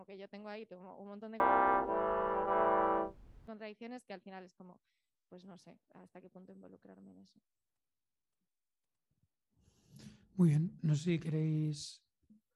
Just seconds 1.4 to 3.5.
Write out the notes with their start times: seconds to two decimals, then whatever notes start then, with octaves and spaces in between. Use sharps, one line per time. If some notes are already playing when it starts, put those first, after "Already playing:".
Already playing: C2 A#2 G3
1.84 A2 E3 G3
2.45 A2 E3 G3